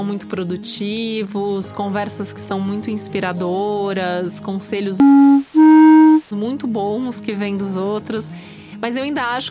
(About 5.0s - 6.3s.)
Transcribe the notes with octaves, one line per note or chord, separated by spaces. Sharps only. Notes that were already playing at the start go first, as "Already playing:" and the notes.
Already playing: C#4
D#4